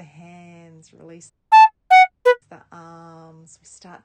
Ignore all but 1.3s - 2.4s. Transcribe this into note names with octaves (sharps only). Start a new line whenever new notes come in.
A5
F#5
B4